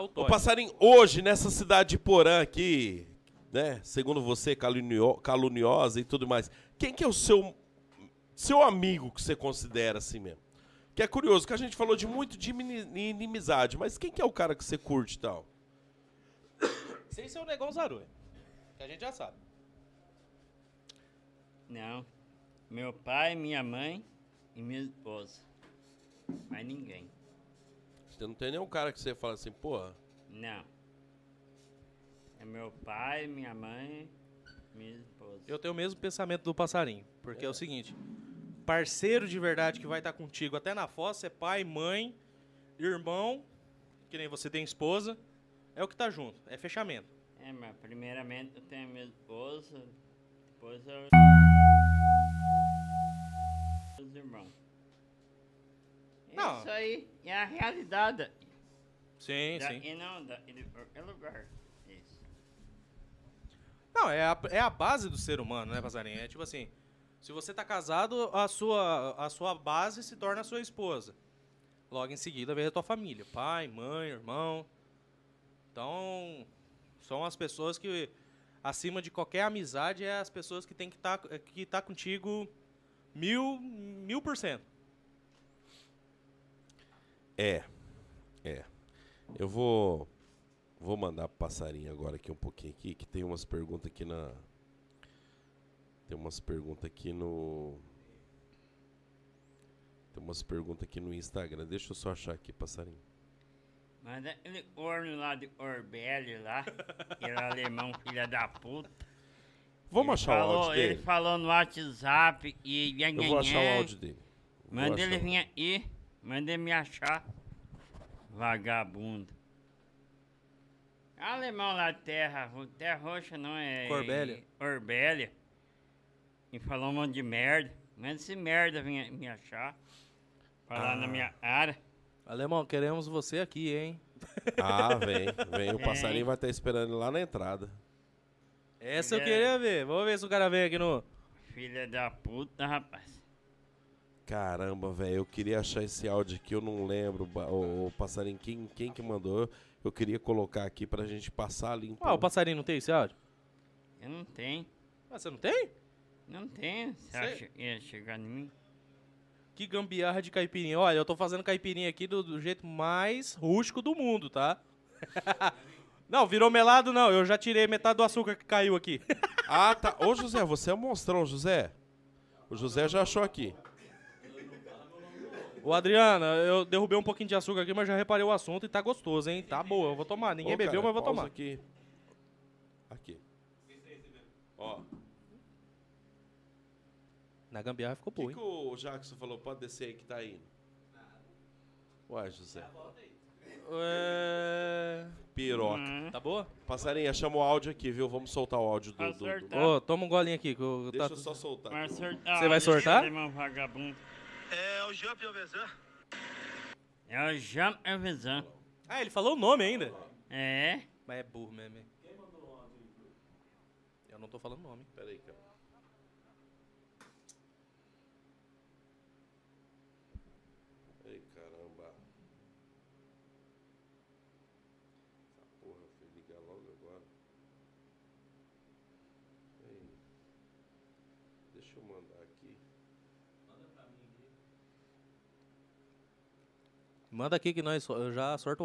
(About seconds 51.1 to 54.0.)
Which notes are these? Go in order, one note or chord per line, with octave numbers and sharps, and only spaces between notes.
E2 F#5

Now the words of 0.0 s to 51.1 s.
o Ô, toque. passarinho, hoje nessa cidade de Porã aqui, né? Segundo você, calunio- caluniosa e tudo mais. Quem que é o seu seu amigo que você considera assim mesmo? Que é curioso, que a gente falou de muito de inimizade, mas quem que é o cara que você curte e tal? Sem ser o negão Zaru. Que a gente já sabe. Não. Meu pai, minha mãe e minha esposa. Mais ninguém. Você não tem nenhum cara que você fala assim, porra, Não. É meu pai, minha mãe, minha esposa. Eu tenho o mesmo pensamento do passarinho. Porque é, o seguinte: parceiro de verdade que vai estar contigo até na fossa é pai, mãe, irmão, que nem você tem esposa. É o que tá junto. É fechamento. É, mas primeiramente eu tenho minha esposa, depois é